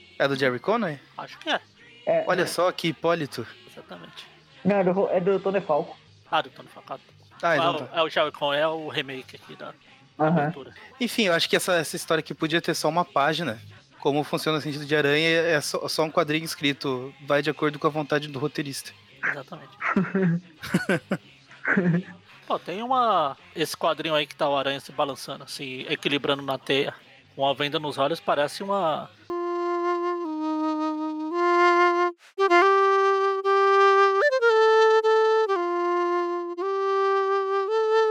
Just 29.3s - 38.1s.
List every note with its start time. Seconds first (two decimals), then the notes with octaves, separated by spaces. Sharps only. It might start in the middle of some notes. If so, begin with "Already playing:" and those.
Already playing: F4
30.25 D#4
31.31 F4
32.38 G4
32.49 F4
32.62 G4
33.44 G4
34.22 D5
34.31 C5
34.41 A#4
34.50 A4
35.03 A4
35.48 G4
35.56 F4
36.57 F4
36.62 G4
37.68 A4